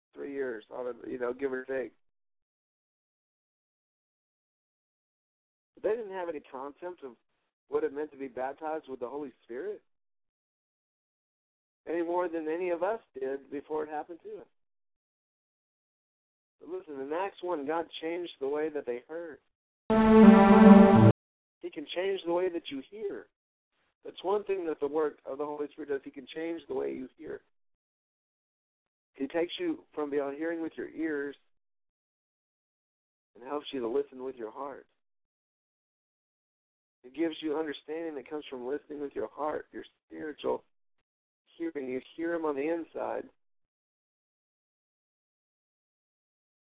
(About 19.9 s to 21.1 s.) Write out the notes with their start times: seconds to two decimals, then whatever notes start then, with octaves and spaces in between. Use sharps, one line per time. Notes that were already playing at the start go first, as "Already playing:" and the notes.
Already playing: A3
20.23 G3
20.52 A3
20.66 G3
20.81 G3
20.95 A2